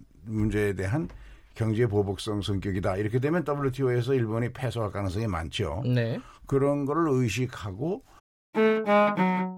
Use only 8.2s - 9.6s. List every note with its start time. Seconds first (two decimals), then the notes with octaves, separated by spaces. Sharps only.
8.55 A3
8.86 G#3
9.17 F#3